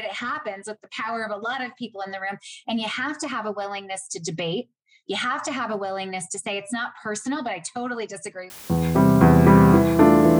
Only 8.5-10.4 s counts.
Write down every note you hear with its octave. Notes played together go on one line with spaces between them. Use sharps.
E2
C3 G3
E2
C3 G3
E3
A3 D4 F4
E3